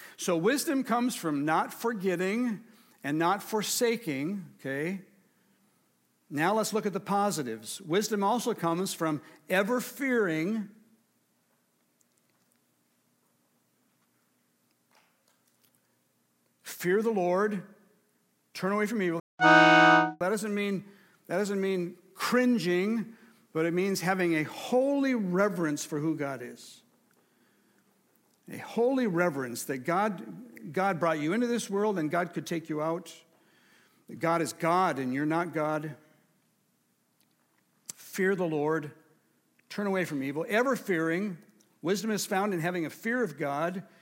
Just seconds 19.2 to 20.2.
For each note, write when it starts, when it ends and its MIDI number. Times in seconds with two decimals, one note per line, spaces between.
19.42 20.08 52
19.42 20.08 63
19.42 20.08 78